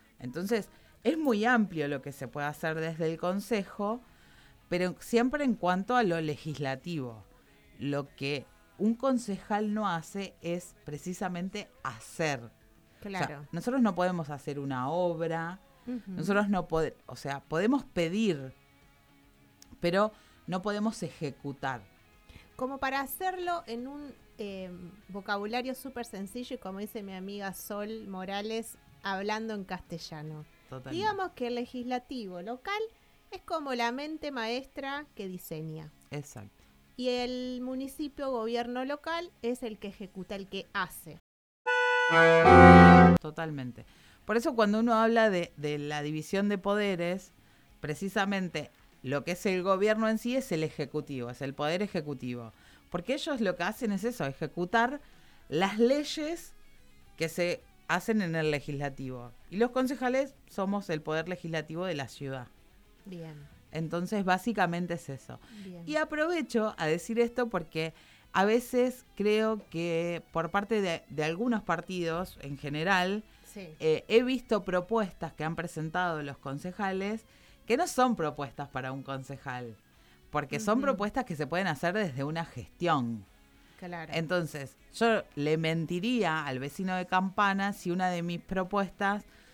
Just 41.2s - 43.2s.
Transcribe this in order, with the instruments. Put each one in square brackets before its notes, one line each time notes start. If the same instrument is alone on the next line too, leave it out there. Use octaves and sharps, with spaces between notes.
[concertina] B4 A5
[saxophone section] E3
[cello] F2 F3 [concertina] B3 A4 [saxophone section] F#4 G4